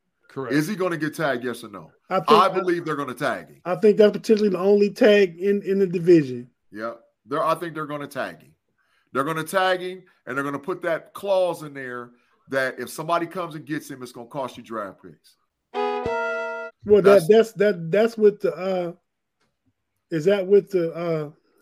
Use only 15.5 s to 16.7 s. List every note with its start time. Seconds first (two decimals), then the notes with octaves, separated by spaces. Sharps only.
15.75 B3 G#4
16.06 A#4 E5